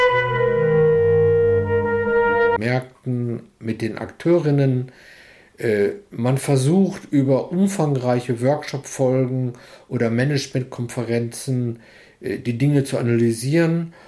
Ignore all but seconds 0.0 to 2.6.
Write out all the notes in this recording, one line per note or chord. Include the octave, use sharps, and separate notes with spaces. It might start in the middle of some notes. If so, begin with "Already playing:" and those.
Already playing: B4
B2
G#3 A#4
D#3
G2
D#3
G2
G#3
G2 A#4
G#3 A#4
G#3 A#4
G2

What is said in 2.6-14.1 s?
Märkten, mit den Akteurinnen. Äh, man versucht über umfangreiche Workshop-Folgen oder Managementkonferenzen äh, die Dinge zu analysieren